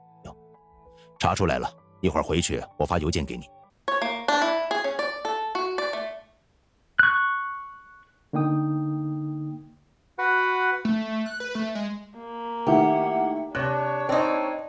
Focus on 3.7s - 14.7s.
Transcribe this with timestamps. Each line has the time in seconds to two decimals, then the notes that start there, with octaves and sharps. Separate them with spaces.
3.88 C#5
4.02 A#3
4.28 D4
4.42 E4
4.71 G#4
4.84 C#4
4.99 D5
5.25 A4
5.55 F#4
5.78 D5
5.93 A3
6.99 C#6 F#6
8.33 D3 A#3 D#4 G5 D#6
10.18 F#4 B4 F#5
10.85 A3
11.26 F#6
11.40 B4
11.55 A3
11.75 G#3
12.18 A#3
12.67 D#3 A3 E4 G4 F#5
13.55 C3 D4 C#5 F#6
14.09 C4 D#4 D5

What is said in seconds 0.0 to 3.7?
有，查出来了。一会儿回去，我发邮件给你。